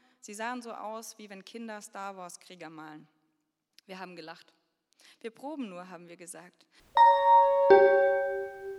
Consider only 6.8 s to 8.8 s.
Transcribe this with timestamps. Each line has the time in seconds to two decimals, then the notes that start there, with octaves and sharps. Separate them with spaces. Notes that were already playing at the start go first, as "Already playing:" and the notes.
6.97 C#5 A#5
7.70 G4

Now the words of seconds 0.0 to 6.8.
Sie sahen so aus, wie wenn Kinder Star Wars-Krieger malen. Wir haben gelacht. Wir proben nur, haben wir gesagt.